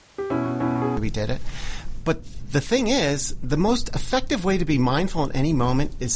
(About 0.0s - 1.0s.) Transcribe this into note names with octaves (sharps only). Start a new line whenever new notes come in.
G4
B2 C#4 E4
B2
B2 C#4 E4
B2
G#4